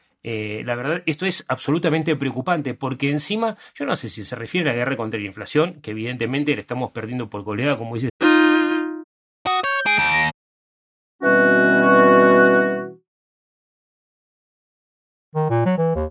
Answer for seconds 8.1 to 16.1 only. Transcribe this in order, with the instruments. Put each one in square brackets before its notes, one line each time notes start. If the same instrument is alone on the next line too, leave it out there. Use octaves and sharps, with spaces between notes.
[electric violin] D#4 F4
[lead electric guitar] F#4 [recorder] D#6
[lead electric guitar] C#5 [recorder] G6
[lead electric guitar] G#3 G#4 [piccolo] D7
[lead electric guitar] D#2
[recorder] A#6
[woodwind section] B2 E3 G3 C4 C#4 F#4
[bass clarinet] D#3
A#2
F#3
E3
D#2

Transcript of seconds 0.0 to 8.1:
Eh, la verdad, esto es absolutamente preocupante porque encima, yo no sé si se refiere a la guerra contra la inflación, que evidentemente la estamos perdiendo por goleada, como dice